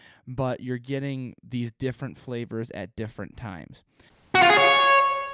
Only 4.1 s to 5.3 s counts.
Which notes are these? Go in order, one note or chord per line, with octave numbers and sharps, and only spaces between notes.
F#4
F4
G#4
C#5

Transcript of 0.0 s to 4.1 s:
but you're getting these different flavors at different times.